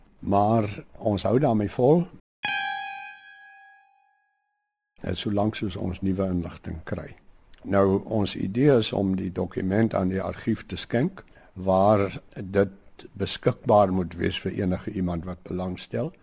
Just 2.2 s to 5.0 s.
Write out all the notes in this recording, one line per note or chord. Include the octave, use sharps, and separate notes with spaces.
G5 G#5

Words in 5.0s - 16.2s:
solank soos ons nuwe inligting kry. Nou ons idee is om die dokument aan die argief te skenk waar dit beskikbaar moet wees vir enige iemand wat belangstel.